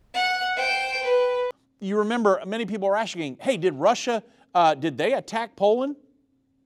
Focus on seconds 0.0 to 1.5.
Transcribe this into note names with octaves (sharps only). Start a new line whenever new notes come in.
F#5
C5 G5
B4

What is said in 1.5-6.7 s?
You remember many people are asking, hey, did Russia, uh, did they attack Poland?